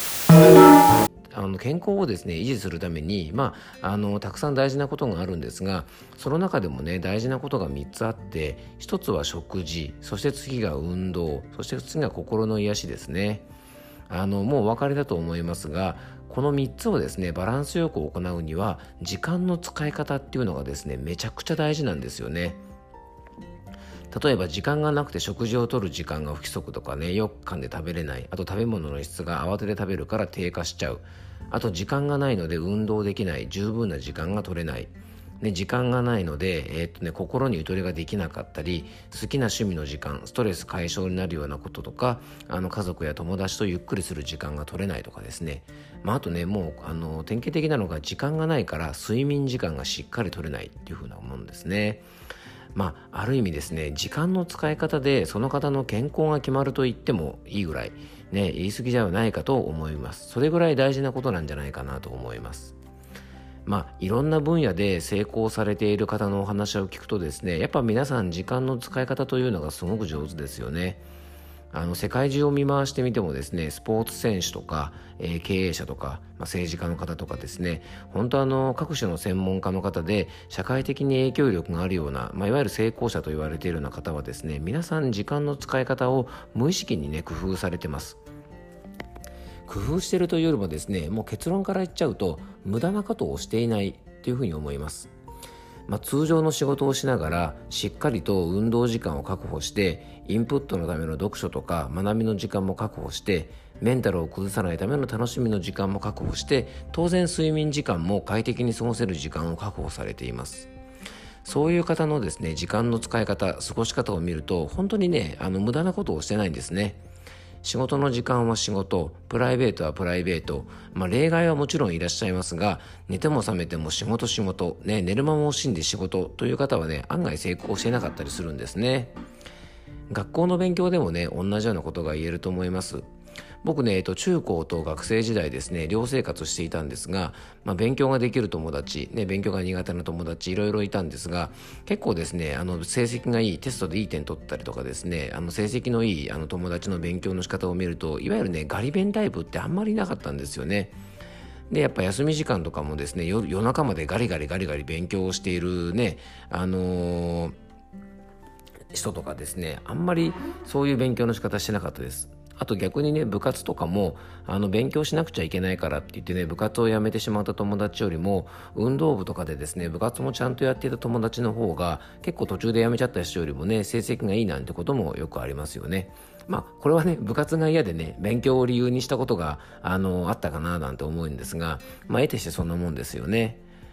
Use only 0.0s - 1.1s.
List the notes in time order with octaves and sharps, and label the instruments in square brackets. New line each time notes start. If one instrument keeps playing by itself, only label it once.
[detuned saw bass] E3 [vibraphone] E4 A#4 D#5
[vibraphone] F#4
[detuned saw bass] D4 [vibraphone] G#5 A#5 E6
[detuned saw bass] A2